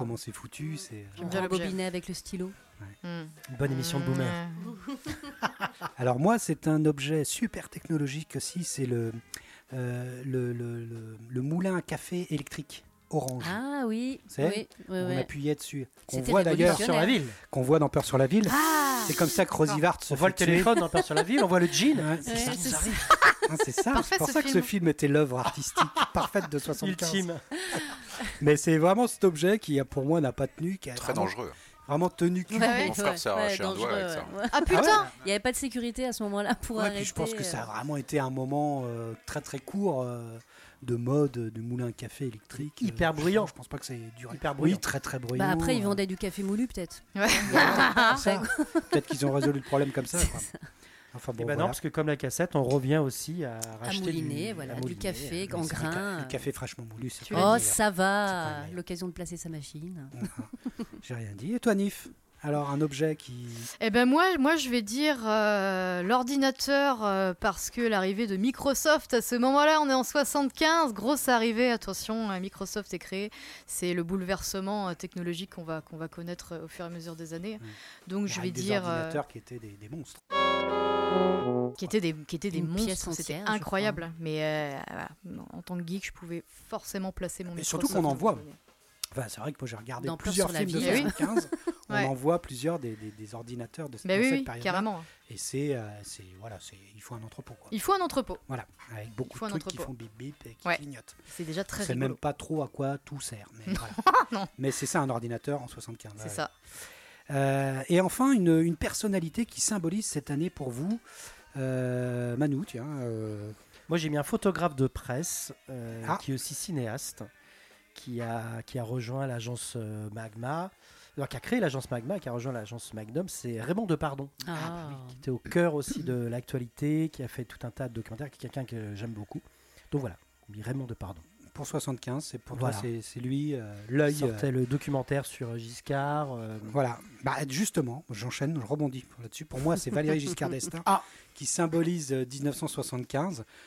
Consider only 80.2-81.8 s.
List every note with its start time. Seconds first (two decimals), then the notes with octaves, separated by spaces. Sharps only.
80.32 F2 G3 C#5
80.70 G#4
81.11 F#3
81.42 B2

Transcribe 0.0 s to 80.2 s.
comment c'est foutu. C'est... Rembobinait avec le stylo. Mm. Une bonne émission de boomer. Ouais. Alors moi, c'est un objet super technologique aussi, c'est le, euh, le, le, le- le moulin à café électrique orange. Ah oui, C'est oui, oui, on appuyait dessus. Qu'on voit d'ailleurs, Sur la ville. qu'on voit dans Peur sur la ville. Ah c'est comme ça que Rosivart se On voit le téléphone dans Peur sur la ville, on voit le jean. Ouais, c'est Ouais, ça. c'est ça. Hein, c'est ça. Parfait, C'est pour ce ça que ce film. était l'œuvre artistique parfaite de 75. Ultime. Mais c'est vraiment cet objet qui, pour moi, n'a pas tenu, qui a Très vraiment, dangereux. vraiment tenu cul. Ouais, Mon frère s'est arraché un doigt avec ça. ouais. Ah putain Il n'y avait pas de sécurité à ce moment-là pour Ouais, arrêter. puis je pense que ça a euh, vraiment été un moment euh, très très court euh, de mode euh, du moulin à café électrique. euh, Hyper je- bruyant. Je pense pas que c'est duré. Hyper Oui, bruyant. très très bruyant. Bah après, ils euh, vendaient du café moulu, peut-être. Ouais. Peut-être qu'ils ont résolu le problème comme ça. quoi. Enfin Et bon, bah non, voilà. parce que comme la cassette, on revient aussi à À racheter mouliner, du, voilà, à du café euh, en C'est vrai que grain. Le café fraîchement moulu, Oh, ça va. L'occasion de placer sa machine. J'ai rien dit. Et toi, Nif? Alors, un objet qui. Eh ben moi, moi je vais dire euh, l'ordinateur euh, parce que l'arrivée de Microsoft à ce moment-là, on est en 75, grosse arrivée. Attention, euh, Microsoft est créé, c'est le bouleversement euh, technologique qu'on va qu'on va connaître au fur et à mesure des années. Donc je vais des dire ordinateurs qui étaient des, des monstres.